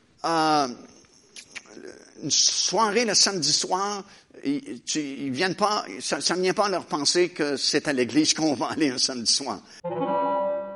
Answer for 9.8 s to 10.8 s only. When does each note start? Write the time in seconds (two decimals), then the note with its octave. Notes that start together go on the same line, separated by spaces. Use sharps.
9.84 F3
9.90 A#2
9.95 E3
10.00 C#4
10.05 G3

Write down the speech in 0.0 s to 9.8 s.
euh, une soirée le samedi soir, ils, ils viennent pas, ça ne vient pas à leur penser que c'est à l'église qu'on va aller un samedi soir.